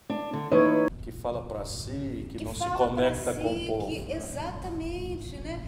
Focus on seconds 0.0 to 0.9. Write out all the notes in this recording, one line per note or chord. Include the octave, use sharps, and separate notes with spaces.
D4
D3
E3 A#3 D#4 B4 C#5 D#5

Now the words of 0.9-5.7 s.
Que fala para si, que, que não se conecta si, com o povo. Que, exatamente, né?